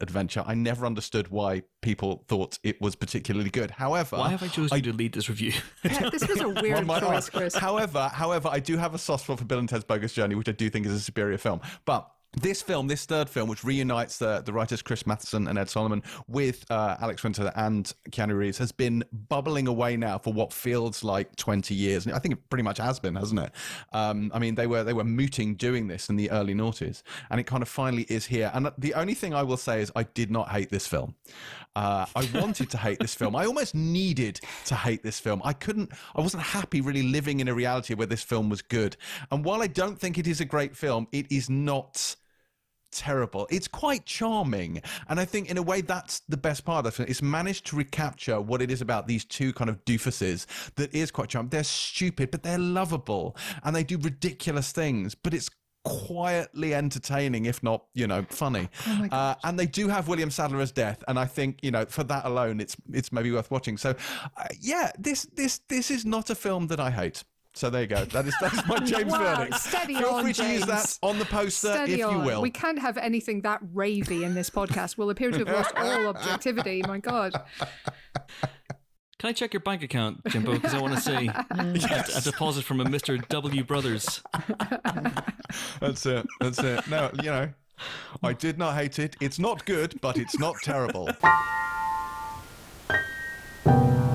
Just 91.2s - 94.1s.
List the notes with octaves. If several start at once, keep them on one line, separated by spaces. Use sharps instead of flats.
A5 C6 D6 F6 A#6
G6 A#6
F#1 B2 B3 G5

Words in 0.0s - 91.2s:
Adventure. I never understood why people thought it was particularly good. However, Why have I chosen you to lead this review? This was a weird Well, choice, Chris. However, however, I do have a soft spot for Bill and Ted's Bogus Journey, which I do think is a superior film. But this film, this third film, which reunites the, the writers Chris Matheson and Ed Solomon with uh, Alex Winter and Keanu Reeves, has been bubbling away now for what feels like 20 years. And I think it pretty much has been, hasn't it? Um, I mean, they were they were mooting doing this in the early noughties, and it kind of finally is here. And the only thing I will say is I did not hate this film. Uh, I wanted to hate this film. I almost needed to hate this film. I couldn't. I wasn't happy really living in a reality where this film was good. And while I don't think it is a great film, it is not terrible. It's quite charming. And I think in a way that's the best part of it. It's managed to recapture what it is about these two kind of doofuses that is quite charming. They're stupid, but they're lovable and they do ridiculous things, but it's quietly entertaining, if not, you know, funny. uh, and they do have William Sadler as death. And I think, you know, for that alone, it's, it's maybe worth watching. So uh, yeah, this, this, this is not a film that I hate. So there you go. That is that's my James Wow, verdict. steady Feel on, free to use that on the poster Steady if you on. will. We can't have anything that ravey in this podcast. We'll appear to have lost all objectivity. My God. Can I check your bank account, Jimbo? Because I want to see a, a deposit from a Mr. W Brothers. That's it. That's it. No, you know, I did not hate it. It's not good, but it's not terrible.